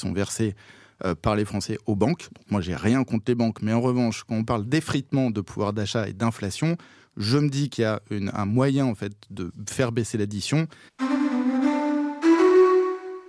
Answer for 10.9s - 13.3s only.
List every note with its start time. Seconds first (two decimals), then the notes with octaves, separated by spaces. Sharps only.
11.00 C4
11.09 D4
11.20 D4
11.30 B3
11.45 C4
11.62 D4
12.23 E4
12.38 F#4
12.53 F#4